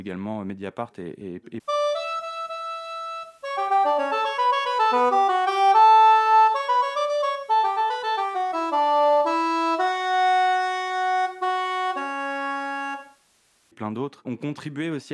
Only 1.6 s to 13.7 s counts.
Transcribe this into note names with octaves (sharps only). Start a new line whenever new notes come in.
D5 D6
E5 E6
E5 E6
E5 E6
C#5 C#6
G4 G5
G4 G5
D4 D5
C#4 C#5
A4 A5
C#5 C#6
B4 B5
C#5 C#6
B4 B5
A4 A5
B3 B4
G4
F#4 F#5
G4 G5
A4 A5
C#5 C#6
B4 B5
C#5 C#6
D5 D6
D5 D6
C#5 C#6
A4 A5
G4 G5
A4 A5
B4 B5
A4 A5
G4 G5
F#4 F#5
E4 E5
D4 D5
E4 E5
F#4 F#5
F#4 F#5
C#4 C#5